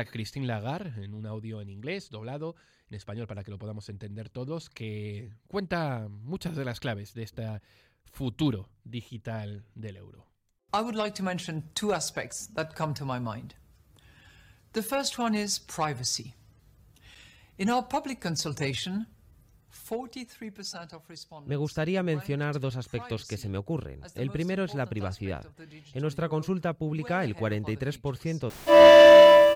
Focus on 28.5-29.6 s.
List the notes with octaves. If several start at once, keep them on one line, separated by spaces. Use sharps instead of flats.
E4 D5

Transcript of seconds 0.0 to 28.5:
a Christine Lagarde en un audio en inglés, doblado en español para que lo podamos entender todos, que cuenta muchas de las claves de este futuro digital del euro. I would like to mention two aspects that come to my mind. The first one is privacy. In our public consultation, me gustaría mencionar dos aspectos que se me ocurren. El primero es la privacidad. En nuestra consulta pública, el 43%